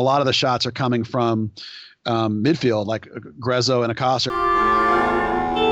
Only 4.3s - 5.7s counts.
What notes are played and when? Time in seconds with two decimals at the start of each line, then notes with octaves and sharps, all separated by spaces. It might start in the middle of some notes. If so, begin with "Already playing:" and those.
Already playing: F4 G4
4.55 A2
4.88 E2
5.22 E2
5.54 G4 A4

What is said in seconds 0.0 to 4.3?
a lot of the shots are coming from um, midfield like Gruezo and Acosta